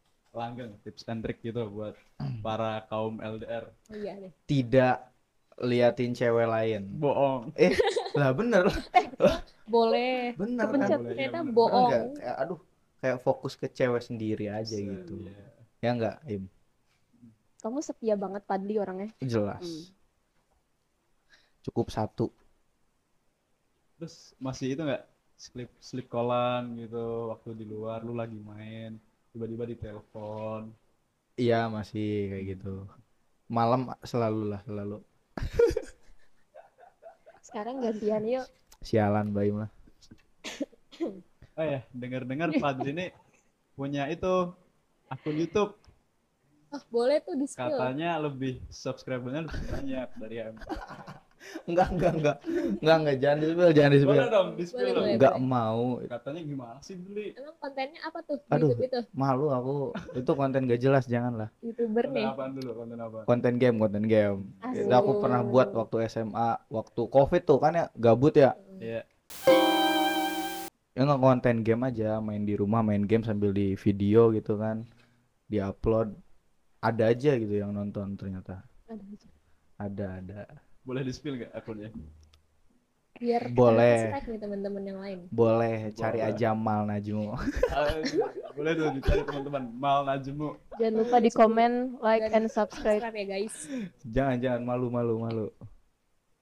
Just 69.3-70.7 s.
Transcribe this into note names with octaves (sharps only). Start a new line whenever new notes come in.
F#3 D#4 E4 C5 G5 C#6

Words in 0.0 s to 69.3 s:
langgeng tips and trick gitu buat para kaum LDR. Oh iya nih. Tidak liatin cewek lain. Bohong. Eh, lah bener, Boleh. bener kan? Kepencet. Boleh, Ternyata iya, bener. bohong. Enggak, kayak aduh, kayak fokus ke cewek sendiri aja gitu. Iya. Ya enggak, Im? Kamu setia banget Padli orangnya. Jelas. Hmm. Cukup satu. Terus masih itu nggak slip slip kolan gitu waktu di luar lu lagi main tiba-tiba ditelepon. Iya, masih kayak gitu. Malam selalu lah, selalu. Sekarang gantian yuk. Sialan, Baim lah. Oh ya, dengar-dengar Fadli ini punya itu akun YouTube Oh, boleh tuh di skill. katanya lebih subscribernya lebih banyak dari AM. Enggak, enggak, enggak. Enggak, enggak, jangan di-spill, jangan di-spill. Boleh dong, di Boleh, boleh. Enggak mau. Katanya gimana sih beli? Emang kontennya apa tuh di Aduh. YouTube itu? Malu aku. Itu konten gak jelas, janganlah. YouTuber Konten nih. apaan dulu? Konten apa? Konten game, konten game. Asik. Itu aku pernah buat waktu SMA, waktu Covid tuh kan ya gabut ya. Iya.